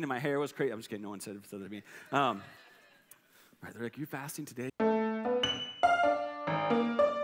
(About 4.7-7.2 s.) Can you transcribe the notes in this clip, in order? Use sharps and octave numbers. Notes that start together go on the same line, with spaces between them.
A3
B3
F#7
F5
D4
G#1
A#3
D5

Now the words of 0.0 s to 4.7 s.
And my hair was crazy. I'm just kidding, no one said it to me. Um, right, they're like, You're fasting today?